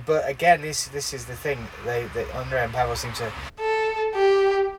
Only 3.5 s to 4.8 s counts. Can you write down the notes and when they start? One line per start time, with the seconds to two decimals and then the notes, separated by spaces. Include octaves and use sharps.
3.60 A4
4.15 G4